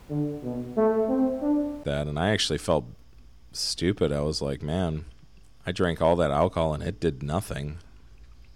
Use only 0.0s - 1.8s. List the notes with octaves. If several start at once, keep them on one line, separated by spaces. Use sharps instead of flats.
D3
B2
A3
C4
D4